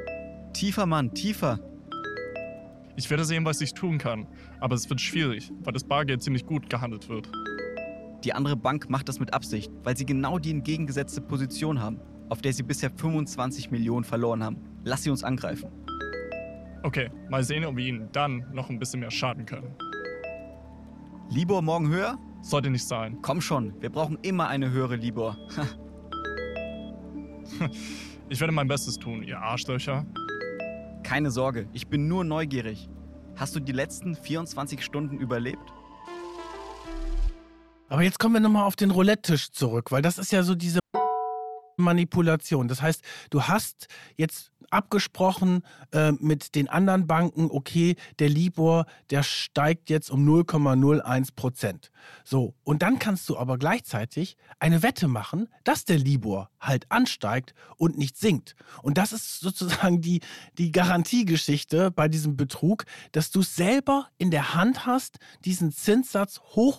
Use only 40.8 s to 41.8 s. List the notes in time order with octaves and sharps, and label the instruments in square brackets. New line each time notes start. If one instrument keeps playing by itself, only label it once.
[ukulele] A4 F#5 B5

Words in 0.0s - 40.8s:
Tiefer, Mann, tiefer. Ich werde sehen, was ich tun kann, aber es wird schwierig, weil das Bargeld ziemlich gut gehandelt wird. Die andere Bank macht das mit Absicht, weil sie genau die entgegengesetzte Position haben, auf der sie bisher 25 Millionen verloren haben. Lass sie uns angreifen. Okay, mal sehen, ob wir ihnen dann noch ein bisschen mehr schaden können. Libor morgen höher? Sollte nicht sein. Komm schon, wir brauchen immer eine höhere Libor. ich werde mein Bestes tun, ihr Arschlöcher. Keine Sorge, ich bin nur neugierig. Hast du die letzten 24 Stunden überlebt? Aber jetzt kommen wir nochmal auf den Roulette-Tisch zurück, weil das ist ja so diese